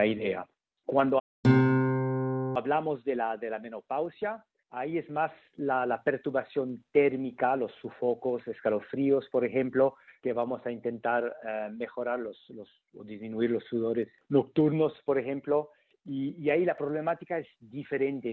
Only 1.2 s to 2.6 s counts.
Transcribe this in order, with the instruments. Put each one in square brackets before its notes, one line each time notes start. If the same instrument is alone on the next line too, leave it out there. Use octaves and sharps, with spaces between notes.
[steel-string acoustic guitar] C3